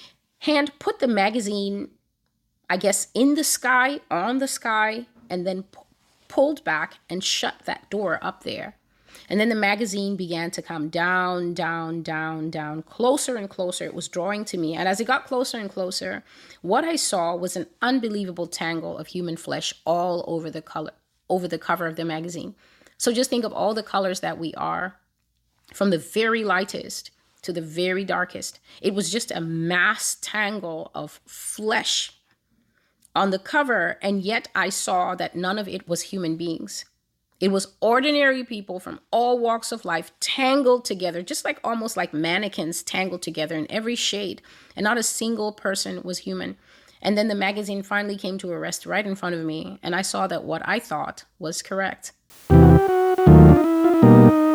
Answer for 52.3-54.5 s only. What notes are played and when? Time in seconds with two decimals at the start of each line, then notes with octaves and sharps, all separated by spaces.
52.50 E2 C3 E3 G4
52.62 F#4
52.70 G4
52.88 F#4
53.18 F#4
53.26 D#2 D#3 F#3 A3 F4
53.49 D4
53.56 D#4
53.64 E4
53.84 F4
53.94 E4
54.02 B2 G3 A#3 D#4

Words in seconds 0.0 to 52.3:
Hand put the magazine, I guess, in the sky, on the sky, and then pulled back and shut that door up there. And then the magazine began to come down, down, down, down, closer and closer. It was drawing to me. And as it got closer and closer, what I saw was an unbelievable tangle of human flesh all over the color, over the cover of the magazine. So just think of all the colors that we are, from the very lightest to the very darkest. It was just a mass tangle of flesh on the cover, and yet I saw that none of it was human beings. It was ordinary people from all walks of life tangled together, just like almost like mannequins tangled together in every shade, and not a single person was human. And then the magazine finally came to a rest right in front of me, and I saw that what I thought was correct.